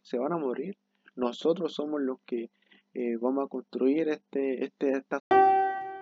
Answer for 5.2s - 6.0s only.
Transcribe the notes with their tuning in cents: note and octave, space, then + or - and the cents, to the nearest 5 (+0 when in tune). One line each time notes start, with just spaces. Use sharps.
G4 -30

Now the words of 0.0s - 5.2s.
se van a morir. Nosotros somos los que eh, vamos a construir este, este, esta